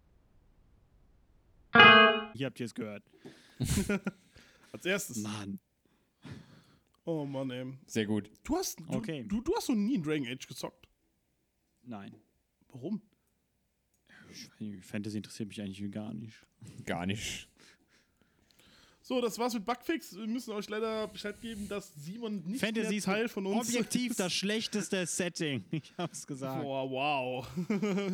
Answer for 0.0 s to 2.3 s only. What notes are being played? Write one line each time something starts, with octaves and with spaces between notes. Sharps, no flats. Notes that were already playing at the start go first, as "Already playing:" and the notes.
A3 A#3 G#4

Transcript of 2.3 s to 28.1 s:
Hier habt ihr es gehört. Als erstes. Mann. Oh Mann, ey. Sehr gut. Du hast, du, Okay. du, du hast noch nie in Dragon Age gezockt. Nein. Warum? Nicht, Fantasy interessiert mich eigentlich gar nicht. Gar nicht. So, das war's mit Bugfix. Wir müssen euch leider Bescheid geben, dass Simon nicht Fantasy mehr ist Teil von uns objektiv ist. das schlechteste Setting. Ich hab's gesagt. Boah, wow.